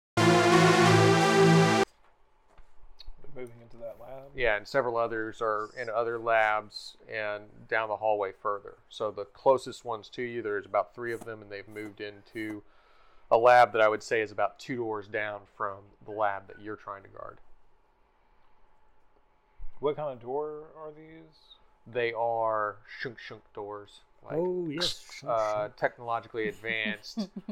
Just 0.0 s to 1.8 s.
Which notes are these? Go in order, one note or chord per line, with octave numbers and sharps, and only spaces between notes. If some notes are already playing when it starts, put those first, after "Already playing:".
A2 E3 F4
F#4
A2 E3 G4
G4